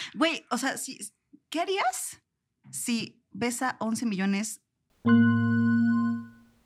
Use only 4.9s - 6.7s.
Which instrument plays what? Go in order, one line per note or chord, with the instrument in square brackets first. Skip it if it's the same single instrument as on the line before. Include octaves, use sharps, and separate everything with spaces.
[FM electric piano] A2 A#3 C6 F#6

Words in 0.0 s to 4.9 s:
Güey, o sea, si, ¿qué harías si ves a 11 millones